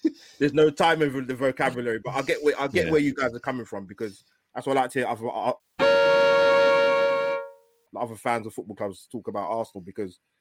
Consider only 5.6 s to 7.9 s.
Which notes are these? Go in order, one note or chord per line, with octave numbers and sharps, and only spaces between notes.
A#4 C#5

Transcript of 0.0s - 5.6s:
there's no time in the vocabulary. But I get where I get yeah. where you guys are coming from because that's what I like to hear other uh,